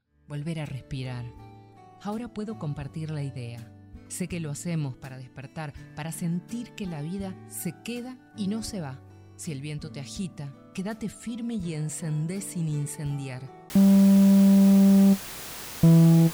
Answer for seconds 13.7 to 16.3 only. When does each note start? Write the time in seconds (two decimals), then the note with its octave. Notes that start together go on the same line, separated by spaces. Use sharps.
13.75 G3
15.83 E3